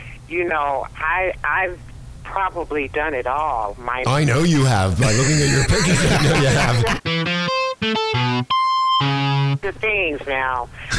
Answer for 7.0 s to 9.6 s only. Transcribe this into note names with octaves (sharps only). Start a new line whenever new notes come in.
E3
F3
C5
A3
A4
B2
C6
C#3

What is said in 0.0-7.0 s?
you know, I I've probably done it all. My I know you have by looking at your pictures. I know you have.